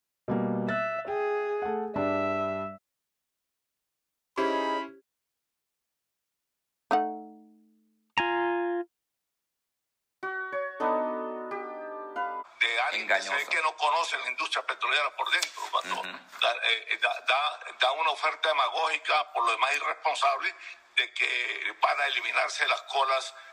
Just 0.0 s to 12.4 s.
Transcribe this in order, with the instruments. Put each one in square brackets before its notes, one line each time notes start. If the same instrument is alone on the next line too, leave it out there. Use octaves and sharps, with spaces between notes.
[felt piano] B2 G3 A#3
[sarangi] E5 [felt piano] F#6 A6
[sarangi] G#4 [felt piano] G5
[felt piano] A3 F#5
[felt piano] G2 G3 D4 [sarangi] E5
[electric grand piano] C#4 E4 C5 [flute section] D#4 G#4 C#5 [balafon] G4 [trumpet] B5
[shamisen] A3 D#4 F#5
[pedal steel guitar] F4 G#5 A#5
[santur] F#4
C#5
B3 D4 D#4 A4
G4
B4 F5